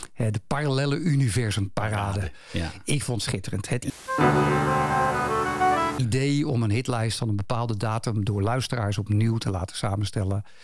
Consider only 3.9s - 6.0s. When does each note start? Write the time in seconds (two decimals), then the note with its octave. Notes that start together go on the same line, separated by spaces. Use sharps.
4.08 C5
4.18 E1 D2 D3 B3 B4
4.34 B3 B4
4.50 C4 C5
4.66 C4 C5
4.89 C4 C5
5.13 B3 B4
5.28 A3 A4
5.45 F#4 F#5
5.60 F#4 F#5
5.71 D5
5.75 E4 E5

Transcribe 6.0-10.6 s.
idee om een hitlijst van een bepaalde datum... door luisteraars opnieuw te laten samenstellen...